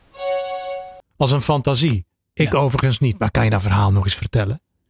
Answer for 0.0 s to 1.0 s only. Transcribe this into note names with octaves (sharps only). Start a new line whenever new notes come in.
C#5 F#5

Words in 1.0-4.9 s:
als een fantasie. Ik ja. overigens niet, maar kan je dat verhaal nog eens vertellen?